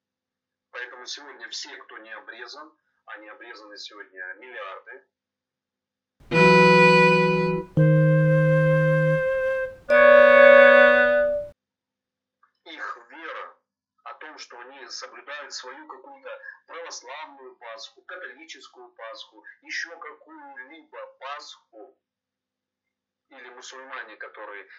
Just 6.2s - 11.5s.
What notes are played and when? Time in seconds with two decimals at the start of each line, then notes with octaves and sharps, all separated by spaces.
6.33 E3 F#3 B4
7.77 D#3 C5
9.90 B3 C#5 D5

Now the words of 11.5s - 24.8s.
их вера о том, что они соблюдают свою какую-то православную Пасху, католическую Пасху, еще какую-либо Пасху, или мусульмане, которые